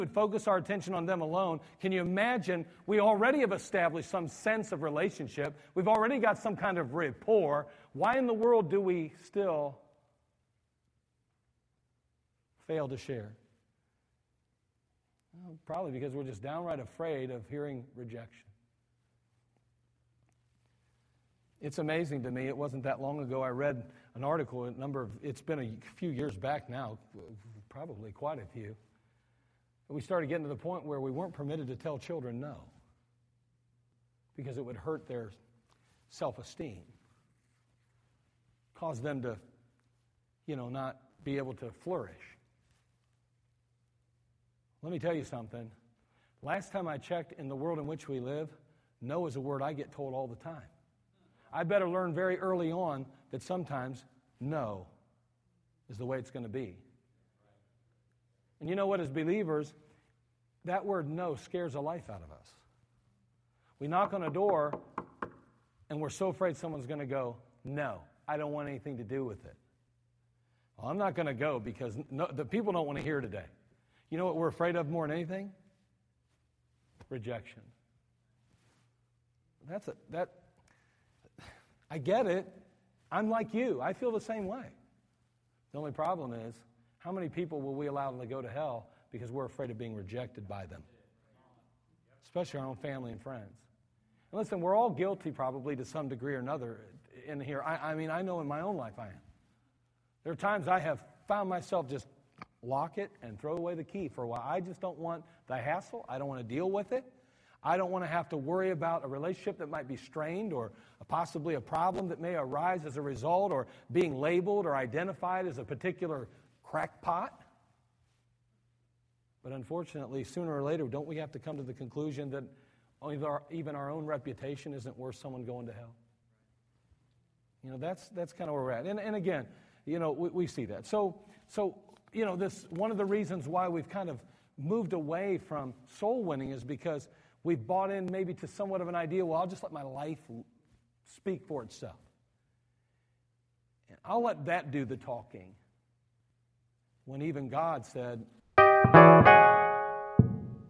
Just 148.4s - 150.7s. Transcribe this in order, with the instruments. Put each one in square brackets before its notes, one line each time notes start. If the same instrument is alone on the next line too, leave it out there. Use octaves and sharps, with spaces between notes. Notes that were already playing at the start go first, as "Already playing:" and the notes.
[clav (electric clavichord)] G4 D#5 G5
E3 F#4 G#4 C#5 D5
G#4 C#5 D#5 F#5 G#5